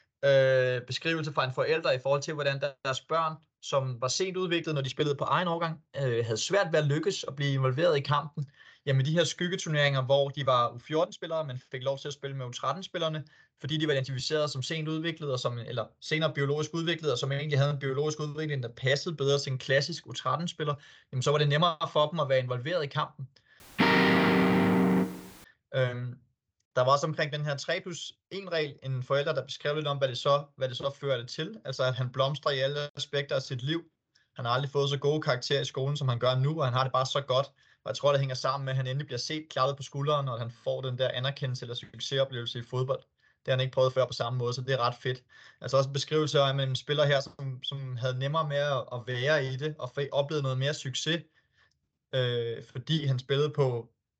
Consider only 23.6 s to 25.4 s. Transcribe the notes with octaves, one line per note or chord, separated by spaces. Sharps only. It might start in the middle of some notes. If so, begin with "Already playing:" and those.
F#3 C4 D#4 G4 A#4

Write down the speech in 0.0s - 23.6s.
øh, beskrivelse fra en forælder i forhold til, hvordan deres børn, som var sent udviklet, når de spillede på egen årgang, øh, havde svært ved at lykkes og blive involveret i kampen. Jamen de her skyggeturneringer, hvor de var U14-spillere, men fik lov til at spille med U13-spillerne, fordi de var identificeret som sent udviklet, og som, eller senere biologisk udviklet, og som egentlig havde en biologisk udvikling, der passede bedre til en klassisk U13-spiller, jamen så var det nemmere for dem at være involveret i kampen.